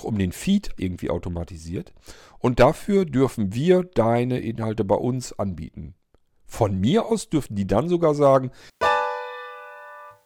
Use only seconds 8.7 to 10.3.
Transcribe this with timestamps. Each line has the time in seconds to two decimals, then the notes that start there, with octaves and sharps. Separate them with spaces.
8.81 B4 D5 G#5 A5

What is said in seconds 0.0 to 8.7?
um den Feed irgendwie automatisiert. Und dafür dürfen wir deine Inhalte bei uns anbieten. Von mir aus dürfen die dann sogar sagen,